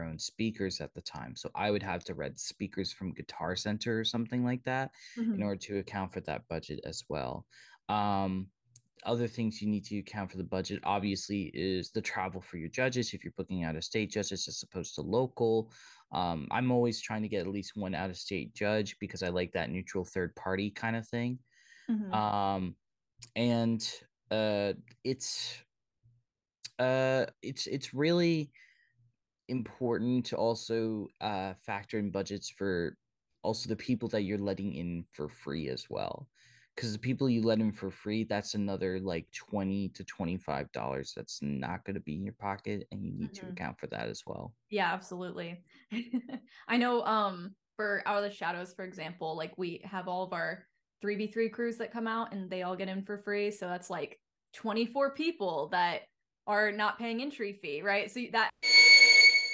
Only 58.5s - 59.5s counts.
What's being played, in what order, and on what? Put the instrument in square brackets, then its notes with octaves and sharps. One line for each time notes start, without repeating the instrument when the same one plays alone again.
[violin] C#7